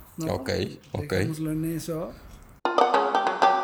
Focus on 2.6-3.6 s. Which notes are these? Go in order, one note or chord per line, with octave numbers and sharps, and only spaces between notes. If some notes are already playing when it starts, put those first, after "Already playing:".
F4
D5 F#5
G#3 C#4
G4
F#3
F#3 G4